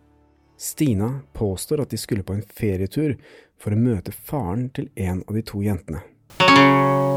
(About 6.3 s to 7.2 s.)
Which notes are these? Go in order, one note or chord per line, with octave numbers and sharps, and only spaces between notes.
F#3
C#4
C#3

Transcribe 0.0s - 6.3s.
Stina påstår at de skulle på en ferietur for å møte faren til en av de to jentene.